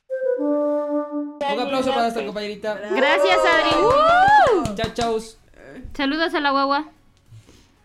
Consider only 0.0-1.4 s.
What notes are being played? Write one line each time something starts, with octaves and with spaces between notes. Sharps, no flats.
C5
B4
D4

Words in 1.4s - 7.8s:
Un aplauso para nuestra compañerita. Gracias, Adri. Chao, chao. Saludos a la guagua.